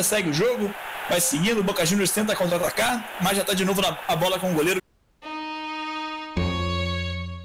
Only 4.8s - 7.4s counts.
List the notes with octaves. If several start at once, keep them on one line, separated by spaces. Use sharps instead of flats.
D#4
F2 C#5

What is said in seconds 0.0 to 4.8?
segue o jogo, vai seguindo, o Boca Juniors tenta contra-atacar, mas já está de novo na a bola com o goleiro